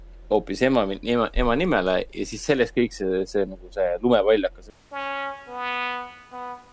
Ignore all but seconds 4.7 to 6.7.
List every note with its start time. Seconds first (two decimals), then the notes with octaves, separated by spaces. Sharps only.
4.92 C#4
5.49 B3
6.33 B3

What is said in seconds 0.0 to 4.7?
hoopis ema, ema, ema nimele ja siis sellest kõik see, see nagu see lumepall hakkas